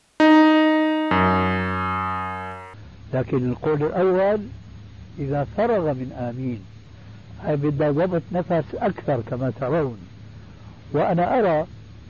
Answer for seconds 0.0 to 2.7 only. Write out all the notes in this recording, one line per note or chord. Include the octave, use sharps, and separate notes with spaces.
D#4
F#2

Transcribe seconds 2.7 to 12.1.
لكن القول الأول إذا فرغ من آمين أي بدها ضبط نفس أكثر كما ترون. وأنا أرى